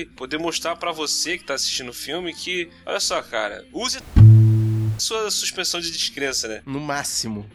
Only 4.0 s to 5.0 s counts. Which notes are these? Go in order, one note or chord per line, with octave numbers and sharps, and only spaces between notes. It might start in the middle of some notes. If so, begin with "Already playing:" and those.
A2 E4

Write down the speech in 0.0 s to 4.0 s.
poder mostrar pra você que tá assistindo o filme que, olha só, cara, use a